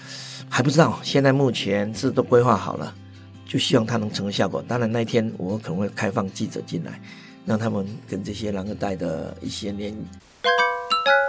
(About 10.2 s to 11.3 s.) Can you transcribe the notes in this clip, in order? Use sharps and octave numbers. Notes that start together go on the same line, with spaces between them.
B4 F5 C6 G6 G#6
B5 D6 G6 C#7
E6 F7
C#5 G#5 F6 F#6 B6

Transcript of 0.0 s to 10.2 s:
还不知道，现在目前是都规划好了，就希望它能成为效果。当然那一天我可能会开放记者进来，让他们跟这些蓝二代的一些年